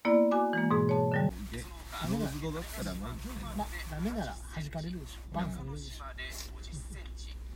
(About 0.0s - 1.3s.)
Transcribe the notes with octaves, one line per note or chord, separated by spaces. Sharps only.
A#3 B3 E4 D5
F#4 G#5 D6
E3 G#3 A#3
G#2 B2 G#4
C#5 A5
D3 F#3 G3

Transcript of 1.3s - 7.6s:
でその他ノーズドだったらまあ まあダメなら弾かれるでしょバンされるでしょ中之島で50センチ